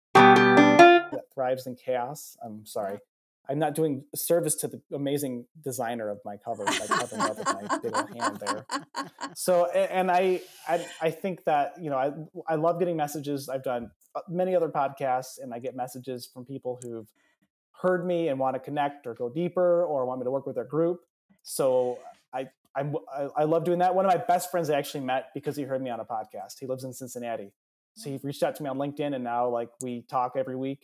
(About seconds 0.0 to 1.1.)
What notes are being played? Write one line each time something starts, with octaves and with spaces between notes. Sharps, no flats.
B2 G3 B3 G4
G4
D4
F4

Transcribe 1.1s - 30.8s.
Yep. that Thrives in Chaos. I'm sorry. I'm not doing service to the amazing designer of my cover by covering up with my big old hand there. So, and I, I, I think that you know, I, I love getting messages. I've done uh, many other podcasts, and I get messages from people who've heard me and want to connect or go deeper or want me to work with their group. So, I, I'm, I, I love doing that. One of my best friends I actually met because he heard me on a podcast. He lives in Cincinnati. So he reached out to me on LinkedIn, and now like we talk every week